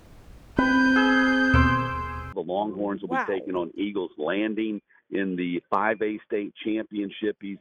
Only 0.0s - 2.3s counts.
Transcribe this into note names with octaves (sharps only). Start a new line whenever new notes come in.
C4 B4 G6
G#4 E6
D#2 B2 C6 D6 E6